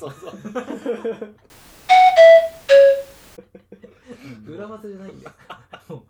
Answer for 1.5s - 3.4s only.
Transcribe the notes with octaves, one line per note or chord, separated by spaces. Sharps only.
F#5
E5
C#5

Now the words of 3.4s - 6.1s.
裏技じゃないんだよ。